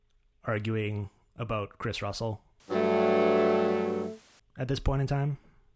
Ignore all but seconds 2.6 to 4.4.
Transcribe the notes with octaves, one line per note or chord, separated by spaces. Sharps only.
G2 F#3 A3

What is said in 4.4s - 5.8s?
at this point in time.